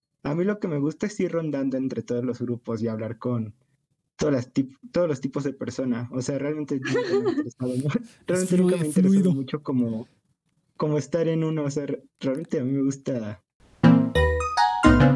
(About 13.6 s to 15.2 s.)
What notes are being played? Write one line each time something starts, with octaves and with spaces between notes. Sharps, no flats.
A#2 E3 A#3 C4
D#2 B4 A#6
D#6
F#5 G#5 A#5
B1 A2 B3 D#4 C6 F6
C#3 B3 C4 D4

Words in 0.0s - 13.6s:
a mí lo que me gusta es ir rondando entre todos los grupos y hablar con todas las tip- todos los tipos de personas, o sea, realmente nunca me ha interesado, ¿no? realmente nunca me ha interesado mucho como, como estar en uno, o sea, re- realmente a mí me gusta